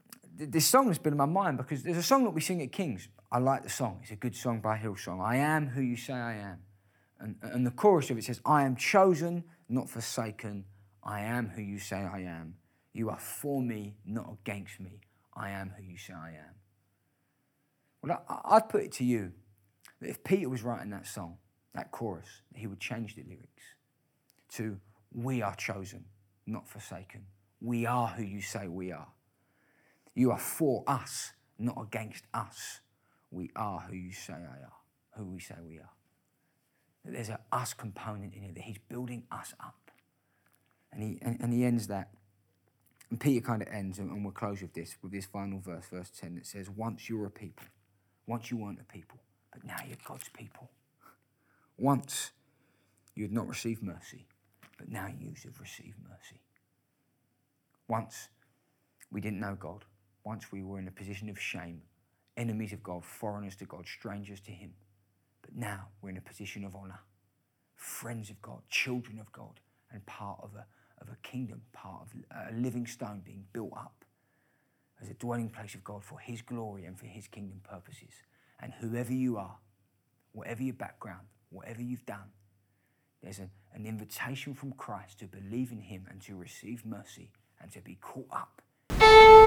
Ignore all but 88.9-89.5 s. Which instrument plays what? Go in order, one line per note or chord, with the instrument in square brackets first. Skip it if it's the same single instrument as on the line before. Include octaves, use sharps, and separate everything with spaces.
[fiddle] A4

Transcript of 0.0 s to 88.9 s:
this song has been in my mind because there's a song that we sing at King's. I like the song. It's a good song by Hillsong. I am who you say I am. And, and the chorus of it says, I am chosen, not forsaken. I am who you say I am. You are for me, not against me. I am who you say I am. Well, I, I'd put it to you that if Peter was writing that song, that chorus, he would change the lyrics to We are chosen, not forsaken. We are who you say we are. You are for us, not against us. We are who you say I are, who we say we are. That There's a us component in it, that he's building us up. And he, and, and he ends that. And Peter kind of ends, and, and we'll close with this, with this final verse, verse 10, that says, Once you were a people, once you weren't a people, but now you're God's people. Once you had not received mercy, but now you have received mercy. Once we didn't know God. Once we were in a position of shame, enemies of God, foreigners to God, strangers to Him. But now we're in a position of honor, friends of God, children of God, and part of a, of a kingdom, part of a living stone being built up as a dwelling place of God for His glory and for His kingdom purposes. And whoever you are, whatever your background, whatever you've done, there's an, an invitation from Christ to believe in Him and to receive mercy and to be caught up